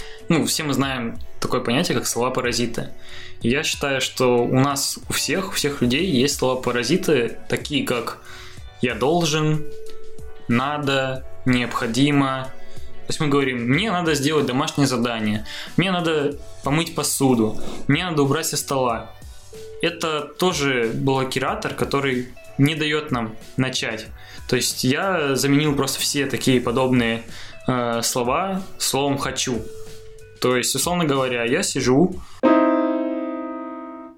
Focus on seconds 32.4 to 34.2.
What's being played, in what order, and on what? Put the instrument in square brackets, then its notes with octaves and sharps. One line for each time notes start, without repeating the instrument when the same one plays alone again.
[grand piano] C4 D#4 E4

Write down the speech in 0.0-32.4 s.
Ну, все мы знаем такое понятие, как слова-паразиты. Я считаю, что у нас, у всех, у всех людей есть слова-паразиты, такие как «я должен», «надо», «необходимо». То есть мы говорим, мне надо сделать домашнее задание, мне надо помыть посуду, мне надо убрать со стола это тоже блокиратор, который не дает нам начать. То есть я заменил просто все такие подобные э, слова словом хочу. То есть, условно говоря, я сижу,